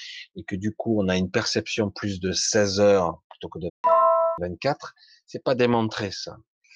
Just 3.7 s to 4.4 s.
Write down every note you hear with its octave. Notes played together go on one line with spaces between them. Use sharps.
E5 B5 C6 E6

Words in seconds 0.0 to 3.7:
et que du coup on a une perception plus de 16 heures plutôt que de